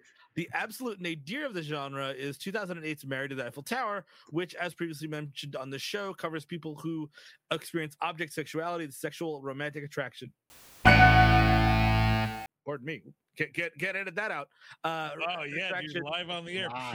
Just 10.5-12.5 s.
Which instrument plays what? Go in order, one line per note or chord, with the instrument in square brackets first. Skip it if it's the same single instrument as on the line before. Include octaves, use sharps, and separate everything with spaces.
[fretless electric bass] A1 [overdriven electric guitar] A2 [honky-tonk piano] F#5 F#6 C#7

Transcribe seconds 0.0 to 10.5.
the absolute nadir of the genre is 2008's Married to the Eiffel Tower, which, as previously mentioned on the show, covers people who experience object sexuality, the sexual romantic attraction